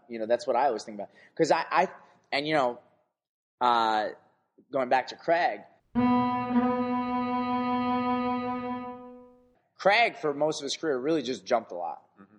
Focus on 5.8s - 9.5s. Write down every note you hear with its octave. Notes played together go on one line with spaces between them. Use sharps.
B3
B3